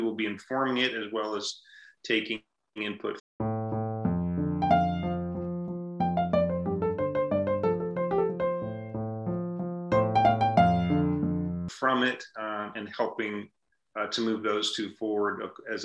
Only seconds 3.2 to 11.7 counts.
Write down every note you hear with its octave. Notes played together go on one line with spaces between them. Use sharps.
A2
A2
F2
D3
G5
F2 F5
F3
F3
F3
F2 G5
F5
F2 D5
C5
G2 G4
A4
D3 C5
C5
G2 D5
C5
F3 A4
A4
F3 C5
G4
A4
F3
C5
A2
A2
F3
F3
A2 C5
G5
A2 F5
G5
F2 F5
D3
F2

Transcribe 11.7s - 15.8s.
from it um, and helping uh, to move those two forward as